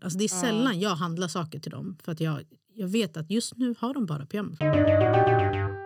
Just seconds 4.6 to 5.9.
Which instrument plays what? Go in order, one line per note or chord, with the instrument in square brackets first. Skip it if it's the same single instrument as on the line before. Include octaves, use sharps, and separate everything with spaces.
[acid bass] D3 [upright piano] D#4
[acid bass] G2 [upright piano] D4
[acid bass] G2 [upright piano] D#4
[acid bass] A2 [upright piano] F#4
[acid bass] A#2 [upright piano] G4
[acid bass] A#2 [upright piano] G4
[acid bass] G2
G2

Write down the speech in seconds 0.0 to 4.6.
Alltså, det är sällan jag handlar saker till dem. För att jag, jag vet att just nu har de bara pyjamas.